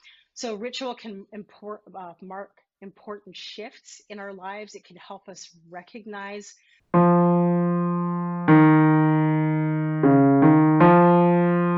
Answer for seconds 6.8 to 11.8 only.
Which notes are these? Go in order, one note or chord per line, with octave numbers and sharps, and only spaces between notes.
F3
D#3
C#3
D#3
F3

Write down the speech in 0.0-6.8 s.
So ritual can import, uh, mark important shifts in our lives. It can help us recognize